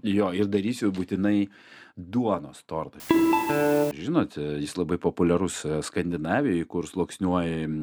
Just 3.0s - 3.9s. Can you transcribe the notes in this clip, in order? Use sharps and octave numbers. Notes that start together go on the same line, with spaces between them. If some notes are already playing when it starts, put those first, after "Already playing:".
E4
A5
D3